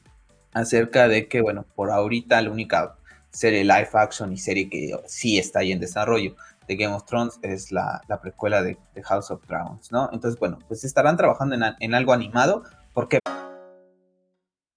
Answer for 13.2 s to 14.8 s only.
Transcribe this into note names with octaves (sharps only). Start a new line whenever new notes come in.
F#3 C#4 D#5